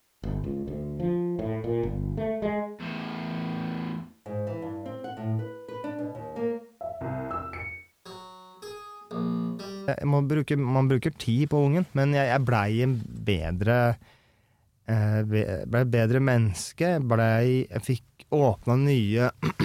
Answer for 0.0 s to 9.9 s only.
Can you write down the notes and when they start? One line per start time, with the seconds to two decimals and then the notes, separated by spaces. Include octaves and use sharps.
0.24 G1
0.44 C#2
0.68 D2
1.00 F3
1.39 A2
1.64 A#2
1.83 G1
2.17 A3
2.42 G#3
2.80 E2 A2
4.26 G#2
4.47 E3
4.62 G2
4.86 C4
5.04 F#5
5.17 A2
5.39 B4
5.68 B4
5.84 D4
5.99 B2
6.15 D#2
6.36 A#3
6.81 E5
7.01 C2
7.31 E6
7.53 C#7
8.06 F#3
8.62 G#4
9.11 A#1
9.59 G3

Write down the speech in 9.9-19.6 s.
Jeg må bruke, man bruker tid på ungen, men jeg, jeg blei en bedre eh, Blei bedre menneske. Blei Jeg fikk åpna nye,